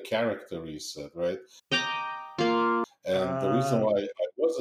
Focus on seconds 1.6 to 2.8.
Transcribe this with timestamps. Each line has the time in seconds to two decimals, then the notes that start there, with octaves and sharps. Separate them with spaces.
1.72 D#5 G5 A#5 D6
2.38 A#3 F4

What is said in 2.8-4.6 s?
And the reason Ah. why I was